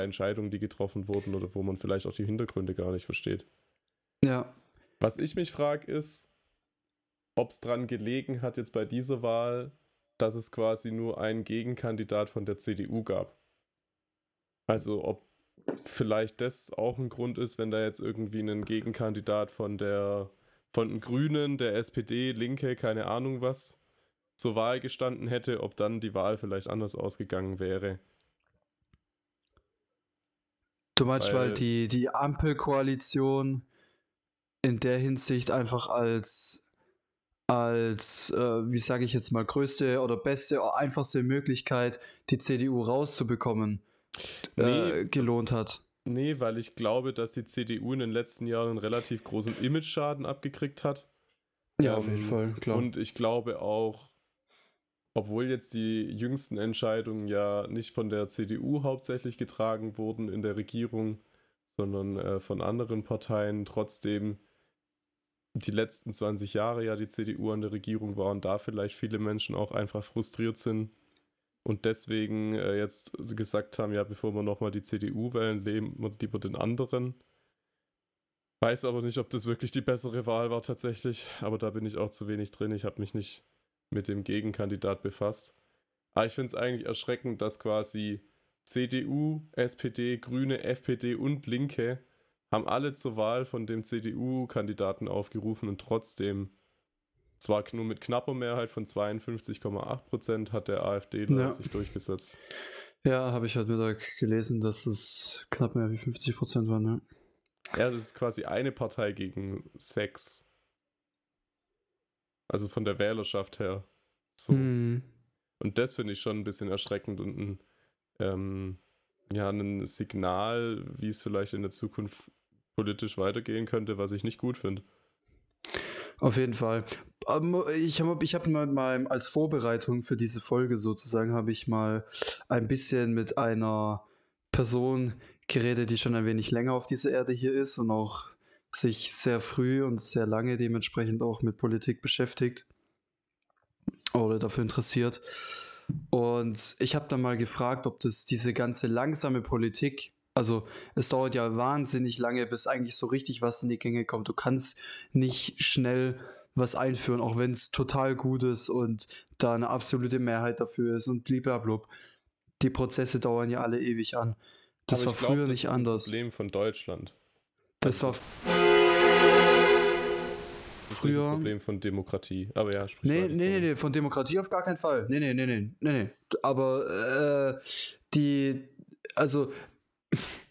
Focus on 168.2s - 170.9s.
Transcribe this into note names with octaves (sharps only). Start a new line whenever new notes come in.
F3 B3 G#4 B4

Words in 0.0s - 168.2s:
Entscheidungen, die getroffen wurden oder wo man vielleicht auch die Hintergründe gar nicht versteht. ja. Was ich mich frage ist, ob es dran gelegen hat jetzt bei dieser Wahl, dass es quasi nur einen Gegenkandidat von der CDU gab. Also ob vielleicht das auch ein Grund ist, wenn da jetzt irgendwie ein Gegenkandidat von der von den Grünen, der SPD, Linke, keine Ahnung was, zur Wahl gestanden hätte, ob dann die Wahl vielleicht anders ausgegangen wäre. Du meinst, weil, Weil- die, die Ampelkoalition in der Hinsicht einfach als, als äh, wie sage ich jetzt mal, größte oder beste oder einfachste Möglichkeit, die CDU rauszubekommen, äh, Nee. gelohnt hat. Nee, weil ich glaube, dass die CDU in den letzten Jahren einen relativ großen Image-Schaden abgekriegt hat. Ja, auf Ähm, jeden Fall, klar. Und ich glaube auch, obwohl jetzt die jüngsten Entscheidungen ja nicht von der CDU hauptsächlich getragen wurden in der Regierung, sondern äh, von anderen Parteien, trotzdem die letzten 20 Jahre ja die CDU an der Regierung war und da vielleicht viele Menschen auch einfach frustriert sind, und deswegen äh, jetzt gesagt haben, ja, bevor wir nochmal die CDU wählen, leben wir lieber den anderen. Weiß aber nicht, ob das wirklich die bessere Wahl war tatsächlich, aber da bin ich auch zu wenig drin. Ich habe mich nicht mit dem Gegenkandidat befasst. Aber ich finde es eigentlich erschreckend, dass quasi CDU, SPD, Grüne, FPD und Linke haben alle zur Wahl von dem CDU-Kandidaten aufgerufen und trotzdem zwar nur mit knapper Mehrheit von 52,8% hat der AfD ja. sich durchgesetzt. Ja, habe ich heute Mittag gelesen, dass es knapp mehr wie 50 waren. Ja. ja, das ist quasi eine Partei gegen sechs. Also von der Wählerschaft her. So. Hm. Und das finde ich schon ein bisschen erschreckend und ein, ähm, ja, ein Signal, wie es vielleicht in der Zukunft politisch weitergehen könnte, was ich nicht gut finde. Auf jeden Fall. Ähm, ich habe ich hab mal, mal als Vorbereitung für diese Folge sozusagen, habe ich mal ein bisschen mit einer Person geredet, die schon ein wenig länger auf dieser Erde hier ist und auch sich sehr früh und sehr lange dementsprechend auch mit Politik beschäftigt oder dafür interessiert. Und ich habe dann mal gefragt, ob das diese ganze langsame Politik, also es dauert ja wahnsinnig lange, bis eigentlich so richtig was in die Gänge kommt. Du kannst nicht schnell was einführen, auch wenn es total gut ist und da eine absolute Mehrheit dafür ist und blablabla. Die Prozesse dauern ja alle ewig an. Das Aber war glaub, früher das nicht anders. Das ist ein Problem von Deutschland. Das, also, das